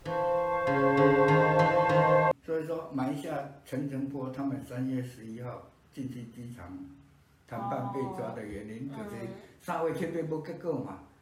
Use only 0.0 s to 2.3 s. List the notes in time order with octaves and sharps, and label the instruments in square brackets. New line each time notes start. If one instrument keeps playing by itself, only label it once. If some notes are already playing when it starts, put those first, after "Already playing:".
[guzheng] E3 [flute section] C5 F5 A5 C#6
[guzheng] C#3
D3
D#3
E3
D#3